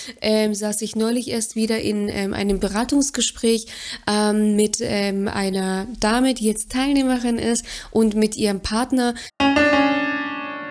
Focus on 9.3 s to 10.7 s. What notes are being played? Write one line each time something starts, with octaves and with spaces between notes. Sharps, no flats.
C#4
D4
C#4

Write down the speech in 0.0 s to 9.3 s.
ähm, saß ich neulich erst wieder in ähm, einem Beratungsgespräch ähm, mit ähm, einer Dame, die jetzt Teilnehmerin ist und mit ihrem Partner.